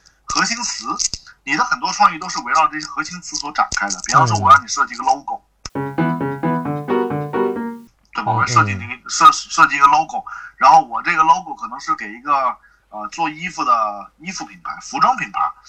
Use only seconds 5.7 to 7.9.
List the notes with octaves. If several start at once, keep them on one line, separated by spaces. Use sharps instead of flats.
C#3
E3 B3
C#3
E3 B3
D3
G3 B3 F#4 A#4
D3
G3 B3 F#4 A#4
A#3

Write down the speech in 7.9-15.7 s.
对吧？我要设计一个设设计一个 logo，然后我这个 logo 可能是给一个。呃，做衣服的衣服品牌、服装品牌，